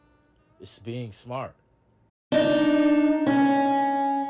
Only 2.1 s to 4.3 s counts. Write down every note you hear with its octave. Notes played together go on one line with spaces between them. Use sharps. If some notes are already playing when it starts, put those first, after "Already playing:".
D4 D#4
C#4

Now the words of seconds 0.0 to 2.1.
It's being smart.